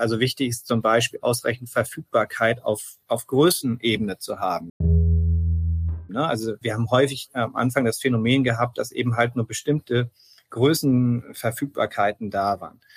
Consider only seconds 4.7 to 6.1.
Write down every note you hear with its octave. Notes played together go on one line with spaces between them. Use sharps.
E2